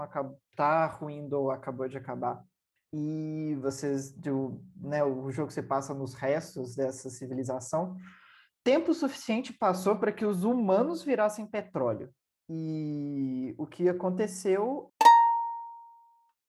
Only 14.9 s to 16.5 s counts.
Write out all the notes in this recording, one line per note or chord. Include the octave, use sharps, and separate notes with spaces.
A5 A#5